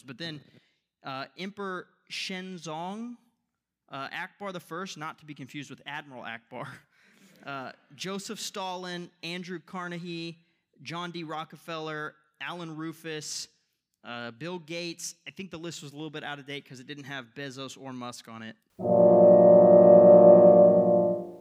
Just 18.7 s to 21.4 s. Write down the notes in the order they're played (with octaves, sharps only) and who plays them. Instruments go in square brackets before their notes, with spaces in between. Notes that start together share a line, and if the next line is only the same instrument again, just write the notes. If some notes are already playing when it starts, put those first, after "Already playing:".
[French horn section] G2 A#2 F3 F#3 D5 D#5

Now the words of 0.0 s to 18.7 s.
But then uh, Emperor Shenzong, uh, Akbar the First, not to be confused with Admiral Ackbar, uh, Joseph Stalin, Andrew Carnegie, John D. Rockefeller, Alan Rufus, uh, Bill Gates. I think the list was a little bit out of date because it didn't have Bezos or Musk on it.